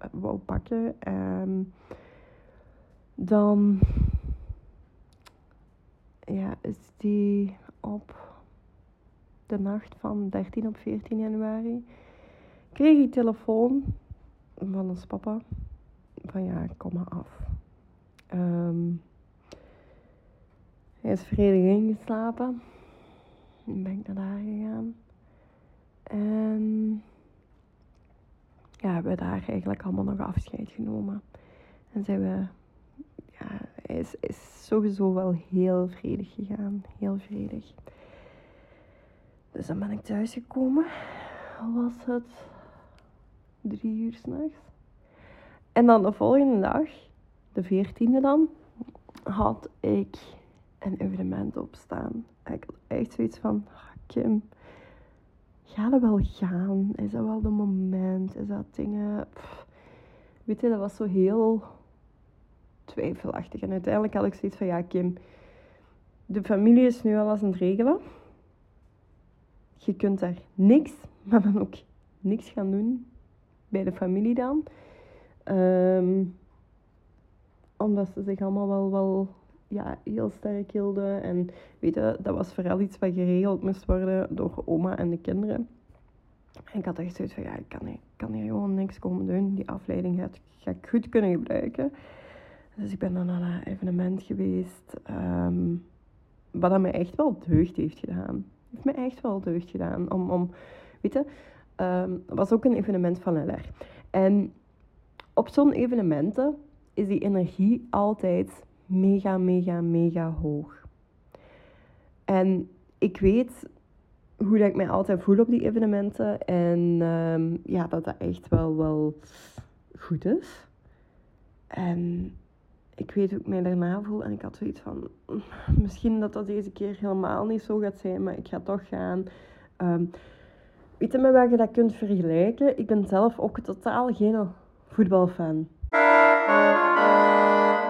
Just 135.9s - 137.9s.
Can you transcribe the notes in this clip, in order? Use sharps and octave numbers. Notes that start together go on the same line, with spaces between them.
D4 E4 A#4 E5 F5
G#3 D4 C#5
F4
G#3 A#3 D4 B5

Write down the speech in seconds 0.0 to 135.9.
wou pakken. Um, dan ja, is die op de nacht van 13 op 14 januari. Kreeg ik telefoon van ons papa. Van ja, kom maar af. Um, hij is vredig ingeslapen. Dan ben ik naar daar gegaan. En ja, hebben we daar eigenlijk allemaal nog afscheid genomen. En zijn we, ja, hij is, is sowieso wel heel vredig gegaan. Heel vredig. Dus dan ben ik thuisgekomen. Was het drie uur s'nachts. En dan de volgende dag, de veertiende dan, had ik een evenement opstaan. Ik had echt zoiets van, ah, Kim, ga er wel gaan? Is dat wel de moment? Is dat dingen... Weet je, dat was zo heel twijfelachtig. En uiteindelijk had ik zoiets van, ja Kim, de familie is nu al aan het regelen. Je kunt daar niks, maar dan ook niks gaan doen bij de familie dan. Um, omdat ze zich allemaal wel, wel ja, heel sterk hielden. En weet dat was vooral iets wat geregeld moest worden door oma en de kinderen. En ik had echt zoiets van, ja, ik kan, hier, kan hier gewoon niks komen doen. Die afleiding gaat, ga ik goed kunnen gebruiken. Dus ik ben dan naar een evenement geweest. Um, wat dat mij echt wel deugd heeft gedaan. Heeft mij echt wel deugd gedaan. Om, om weet um, was ook een evenement van LR. En op zo'n evenementen is die energie altijd mega, mega, mega hoog. En ik weet hoe dat ik mij altijd voel op die evenementen. En um, ja, dat dat echt wel, wel goed is. En ik weet hoe ik mij daarna voel. En ik had zoiets van, misschien dat dat deze keer helemaal niet zo gaat zijn, maar ik ga toch gaan. Um, weet je met waar je dat kunt vergelijken? Ik ben zelf ook totaal geen voetbalfan.